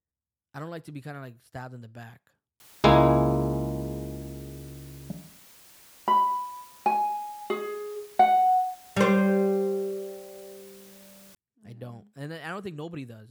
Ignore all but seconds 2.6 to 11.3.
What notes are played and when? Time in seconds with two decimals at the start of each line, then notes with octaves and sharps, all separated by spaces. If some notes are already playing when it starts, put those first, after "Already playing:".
2.84 C#2 G#3 A#3 E4 G#5
6.08 B5
6.86 G#5
7.50 G#4
8.19 F#5
8.97 G3 C5